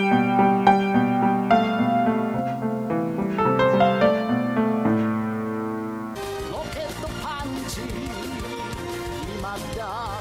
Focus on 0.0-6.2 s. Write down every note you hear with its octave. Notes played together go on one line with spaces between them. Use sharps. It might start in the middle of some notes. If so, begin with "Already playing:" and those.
Already playing: G3 G5
B2
G3
G3 G5
B2
G3
A3 F5
B2
A3
C3
A3
E3
G3
A4
C3
C5
G3
F5
A3 D5
B2
A3
A2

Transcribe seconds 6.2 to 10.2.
ロケットパンチ今だ